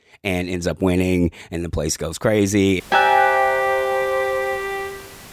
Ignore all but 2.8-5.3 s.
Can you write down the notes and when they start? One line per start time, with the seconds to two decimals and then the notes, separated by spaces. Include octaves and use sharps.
2.92 G4 C5 D5 E5 G5 G#5 A#5 F#6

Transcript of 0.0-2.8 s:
And ends up winning, and the place goes crazy.